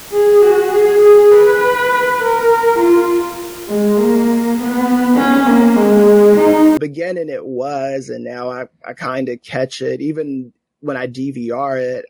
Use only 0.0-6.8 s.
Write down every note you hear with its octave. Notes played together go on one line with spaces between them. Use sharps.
G#4
F#4
G#4
G#4
B4
A#4
F4
G#3
A#3
B3
C#4
A#3
G#3
D#4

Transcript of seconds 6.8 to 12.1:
beginning, it was, and now I, I kind of catch it. Even when I DVR it,